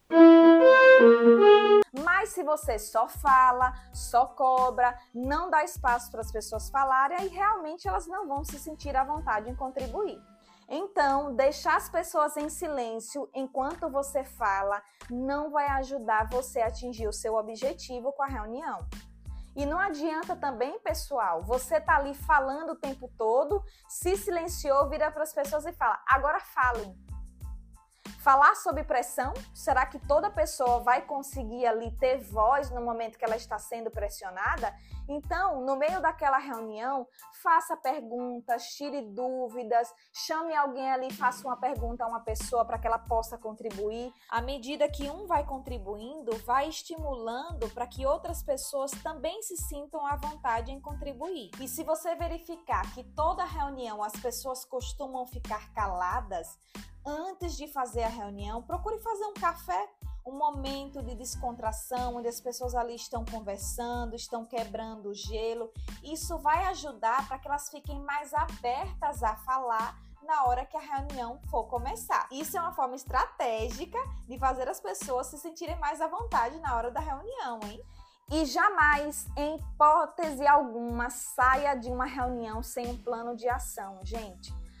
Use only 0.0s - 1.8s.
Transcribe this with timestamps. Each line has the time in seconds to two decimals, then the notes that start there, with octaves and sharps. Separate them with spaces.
0.14 E4
0.63 C5
1.04 A#3
1.39 G#4